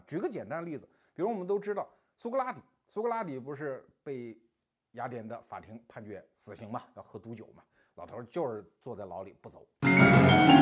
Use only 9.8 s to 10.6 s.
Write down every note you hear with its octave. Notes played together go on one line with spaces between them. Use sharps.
C#3 F#3 C7
D1 C#2 G3 F6 C#7
F#1 F#2
D#3 F#5 G7
D#2 D3 C#4 F4 G5 F7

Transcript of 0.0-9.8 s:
举个简单例子，比如我们都知道苏格拉底，苏格拉底不是被雅典的法庭判决死刑嘛，要喝毒酒嘛，老头就是坐在牢里不走。